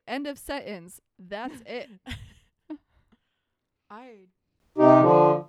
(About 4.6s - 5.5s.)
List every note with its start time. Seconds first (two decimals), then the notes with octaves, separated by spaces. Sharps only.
4.78 C3 D#4 G4
5.00 D3 F3